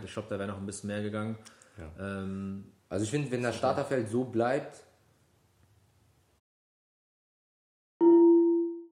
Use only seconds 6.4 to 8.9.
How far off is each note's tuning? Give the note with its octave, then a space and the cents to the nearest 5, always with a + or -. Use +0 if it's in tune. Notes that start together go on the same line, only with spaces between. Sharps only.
E4 +45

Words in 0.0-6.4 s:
Ich glaube, da wäre noch ein bisschen mehr gegangen. Ja. Ähm, also ich finde, wenn das Starterfeld so bleibt,